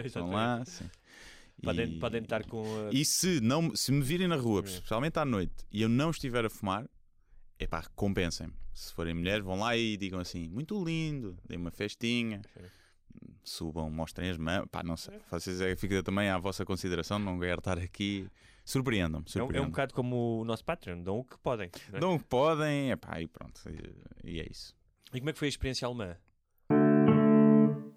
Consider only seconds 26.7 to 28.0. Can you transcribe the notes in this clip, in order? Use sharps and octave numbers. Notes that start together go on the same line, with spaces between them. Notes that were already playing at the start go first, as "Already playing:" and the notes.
Already playing: D3 A3 F#4
D3 A3